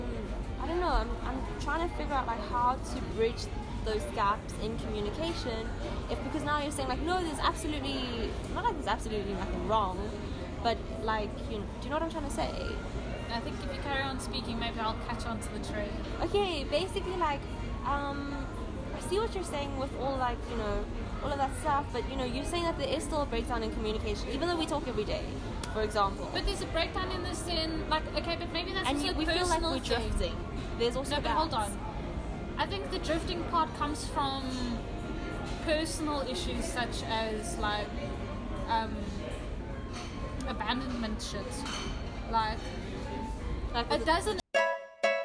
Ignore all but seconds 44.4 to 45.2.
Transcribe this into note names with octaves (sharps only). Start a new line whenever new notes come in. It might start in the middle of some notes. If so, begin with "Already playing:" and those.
C#5 E5 B5
C#5 E5 B5